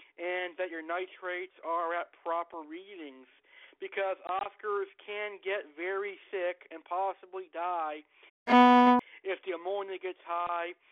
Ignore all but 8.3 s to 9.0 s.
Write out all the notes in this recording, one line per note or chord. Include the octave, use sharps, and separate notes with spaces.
B3